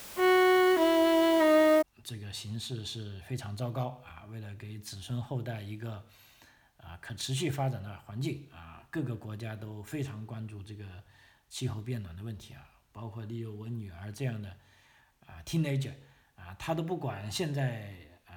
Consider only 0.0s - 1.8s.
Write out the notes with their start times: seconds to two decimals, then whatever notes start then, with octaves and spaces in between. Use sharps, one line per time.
0.19 F#4
0.79 E4
1.40 D#4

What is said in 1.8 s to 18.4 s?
这个形势是非常糟糕啊！为了给子孙后代一个啊可持续发展的环境啊，各个国家都非常关注这个气候变暖的问题啊，包括例如我女儿这样的 啊 teenager 啊，她都不管现在